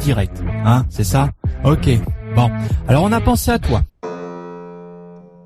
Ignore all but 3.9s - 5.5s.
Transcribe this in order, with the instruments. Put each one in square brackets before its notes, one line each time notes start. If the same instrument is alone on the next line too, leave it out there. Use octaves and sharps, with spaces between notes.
[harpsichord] F2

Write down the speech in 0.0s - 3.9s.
direct. Hein, c'est ça? Ok. Bon, alors on a pensé à toi.